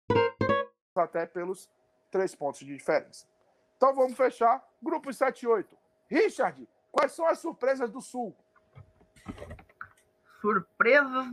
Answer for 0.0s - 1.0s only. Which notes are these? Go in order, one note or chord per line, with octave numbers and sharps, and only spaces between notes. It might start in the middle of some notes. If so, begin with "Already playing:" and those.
B4
A#4 C5
C5
B4 C#5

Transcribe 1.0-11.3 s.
até pelos três pontos de diferença. Então vamos fechar. Grupo 7 e 8. Richard, quais são as surpresas do Sul? Surpresas